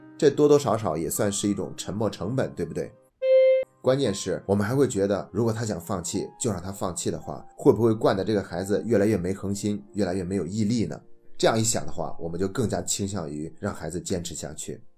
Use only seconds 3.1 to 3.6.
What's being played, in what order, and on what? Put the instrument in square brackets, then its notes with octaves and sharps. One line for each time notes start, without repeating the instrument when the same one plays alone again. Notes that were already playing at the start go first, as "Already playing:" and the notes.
[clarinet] C5